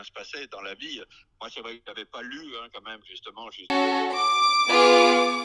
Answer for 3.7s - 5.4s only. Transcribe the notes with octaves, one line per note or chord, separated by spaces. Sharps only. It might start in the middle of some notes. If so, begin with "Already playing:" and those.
Already playing: C#4 F#4 A4
D6
B3 F4 G#4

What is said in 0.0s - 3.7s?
se passer dans la vie. Moi, c'est vrai que je n'avais pas lu, quand même, justement,